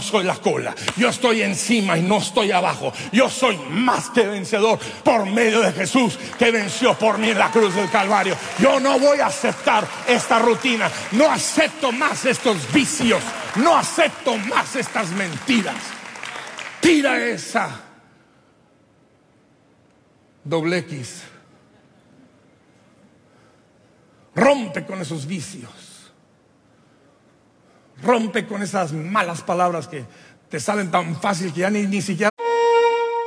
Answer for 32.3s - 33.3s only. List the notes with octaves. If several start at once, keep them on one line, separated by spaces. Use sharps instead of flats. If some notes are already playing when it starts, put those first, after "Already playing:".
A#4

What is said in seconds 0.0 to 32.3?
soy la cola. Yo estoy encima y no estoy abajo. Yo soy más que vencedor por medio de Jesús que venció por mí en la cruz del Calvario. Yo no voy a aceptar esta rutina. No acepto más estos vicios. No acepto más estas mentiras. Tira esa doble X. Rompe con esos vicios. Rompe con esas malas palabras que te salen tan fácil que ya ni, ni siquiera